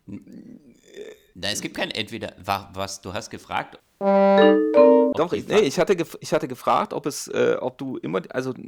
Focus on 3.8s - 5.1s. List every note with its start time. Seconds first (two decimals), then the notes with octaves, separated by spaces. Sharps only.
4.02 G3
4.38 D#4 A4
4.74 C4 A#4 D5